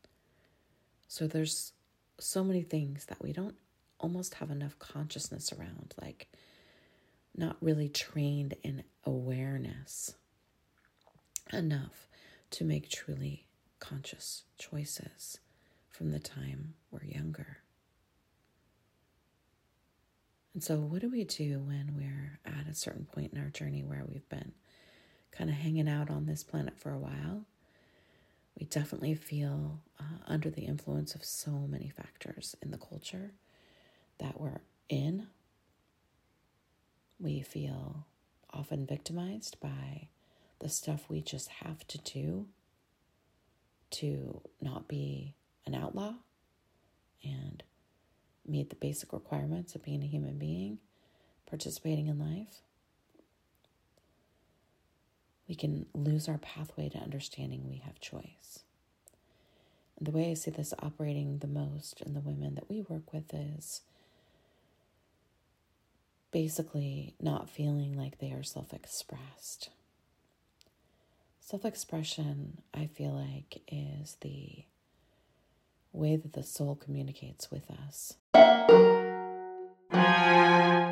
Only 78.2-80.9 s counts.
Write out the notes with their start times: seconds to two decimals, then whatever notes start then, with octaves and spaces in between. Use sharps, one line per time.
78.34 A#3 E5 F#5
78.69 F#3 A#4
79.94 F3 F#3 G#5